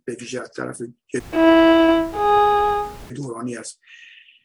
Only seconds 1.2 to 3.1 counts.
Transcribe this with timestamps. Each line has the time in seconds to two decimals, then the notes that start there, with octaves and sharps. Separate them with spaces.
1.36 E4
2.16 G#4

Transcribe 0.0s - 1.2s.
به ویژه از طرف یه